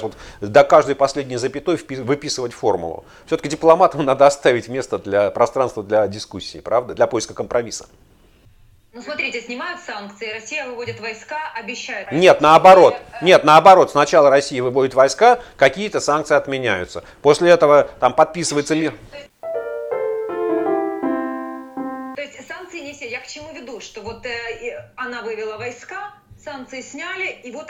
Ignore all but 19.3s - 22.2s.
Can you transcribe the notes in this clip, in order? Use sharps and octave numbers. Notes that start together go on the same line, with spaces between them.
E5
A#4 D5
A4 C5
F4 A4
E4
F4
E4 G4
C4 E4
C4